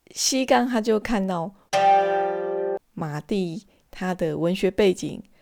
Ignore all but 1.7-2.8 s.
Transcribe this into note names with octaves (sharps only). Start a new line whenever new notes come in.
F3 G3 G4